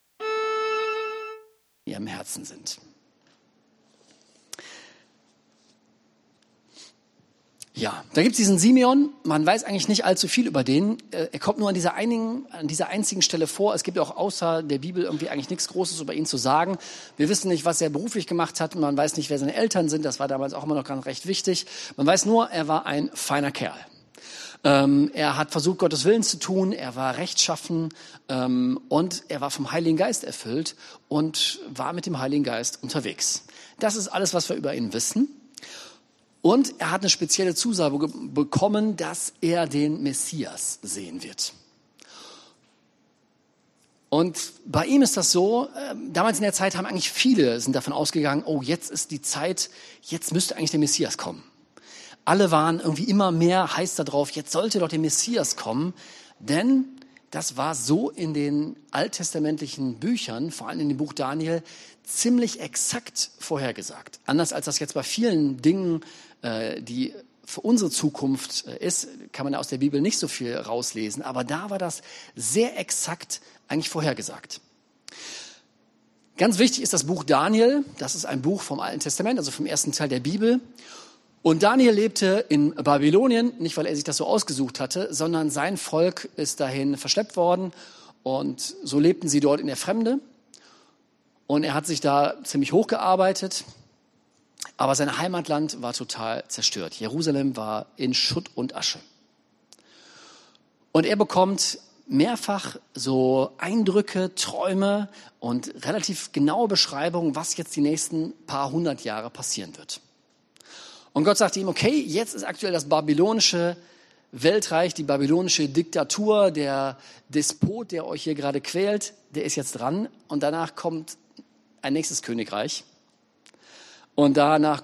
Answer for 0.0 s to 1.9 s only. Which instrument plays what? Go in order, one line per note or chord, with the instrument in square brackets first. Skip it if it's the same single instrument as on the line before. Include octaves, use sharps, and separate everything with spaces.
[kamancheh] A4 E6